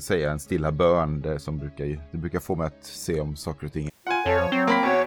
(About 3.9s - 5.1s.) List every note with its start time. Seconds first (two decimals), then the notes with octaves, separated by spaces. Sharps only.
4.07 F4 F#5 G#5
4.26 F2 A4 C#5
4.39 F3
4.52 F#3 C4
4.67 A#3 B5 B6
4.83 E2 F#4 C#5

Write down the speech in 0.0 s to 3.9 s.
säga en stilla bön. Det, som brukar, det brukar få mig att se om saker och ting